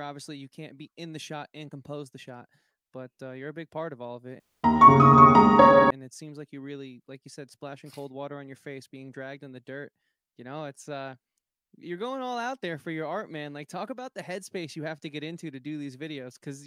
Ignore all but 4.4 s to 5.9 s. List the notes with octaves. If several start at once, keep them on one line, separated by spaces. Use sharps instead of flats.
D#2 A#5
C#6
C#3
D#6
D#2
C#6
G#3 A#5
C#4 C#5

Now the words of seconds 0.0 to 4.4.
Obviously, you can't be in the shot and compose the shot, but uh, you're a big part of all of it.